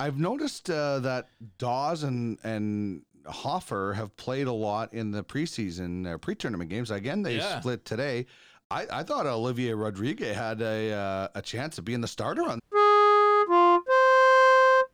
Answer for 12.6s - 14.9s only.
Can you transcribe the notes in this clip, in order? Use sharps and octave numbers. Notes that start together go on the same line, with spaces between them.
G#4
F4
C5